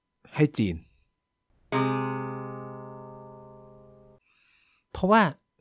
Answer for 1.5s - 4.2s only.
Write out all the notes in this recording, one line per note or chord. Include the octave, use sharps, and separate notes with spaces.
C3 G#3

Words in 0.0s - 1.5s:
ให้จีน